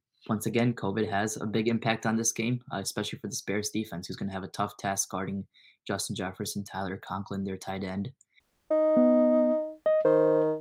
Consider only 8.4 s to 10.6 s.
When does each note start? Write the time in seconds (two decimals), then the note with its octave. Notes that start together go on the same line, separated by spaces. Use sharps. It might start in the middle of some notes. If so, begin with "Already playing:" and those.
8.71 D#4
8.97 B3
9.86 D#5
10.05 D#3 C5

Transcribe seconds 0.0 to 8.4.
once again, COVID has a big impact on this game, uh, especially for the Bears defense, who's going to have a tough task guarding Justin Jefferson, Tyler Conklin, their tight end,